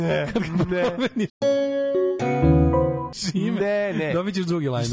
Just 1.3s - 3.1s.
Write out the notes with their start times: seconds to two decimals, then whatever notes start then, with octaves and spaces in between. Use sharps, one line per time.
1.42 C#4
1.95 F#4
2.19 C#3 B3 C#7
2.42 D#2 D#3 C#4 E4
2.73 C5 B5